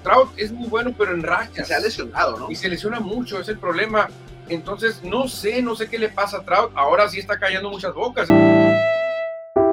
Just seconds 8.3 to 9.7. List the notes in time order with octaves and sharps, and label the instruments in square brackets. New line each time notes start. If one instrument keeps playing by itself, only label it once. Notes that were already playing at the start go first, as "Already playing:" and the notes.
Already playing: [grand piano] A2 E3 G3 D4 G4 [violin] E5
[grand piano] E4 G4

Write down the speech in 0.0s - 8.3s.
Trout es muy bueno, pero en rachas. se ha lesionado, ¿no? Y se lesiona mucho, es el problema. Entonces, no sé, no sé qué le pasa a Trout. Ahora sí está callando muchas bocas.